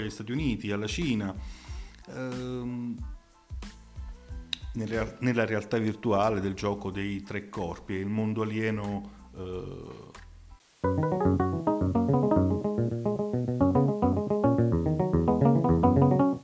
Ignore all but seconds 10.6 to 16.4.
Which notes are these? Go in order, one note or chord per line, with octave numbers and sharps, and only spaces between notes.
F#2 B4
D#3
B4
F#3
F#2 G#4
F#2 F#4
E3
G#3 D#4
F#2
F#2 A#3
C#3
B3
G#3
F#2 D#4
G#3
G#3
A#2
A#2
G#3
G#3
B2
B2
F#2 C#4
C#3 B3
G#3
F#2 B3
G#3
G#3
A#2 C#4
A#2
E2
D#3
F#3
E2
G#3 B3
C#3 A#3
E3
E2 B3
F#2 B3
C#3
B3
F#3
C#4